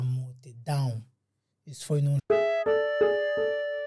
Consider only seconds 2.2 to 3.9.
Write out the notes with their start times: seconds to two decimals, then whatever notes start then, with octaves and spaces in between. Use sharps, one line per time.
2.30 G#4 E5
2.66 A4 D5
3.01 G#4
3.37 A4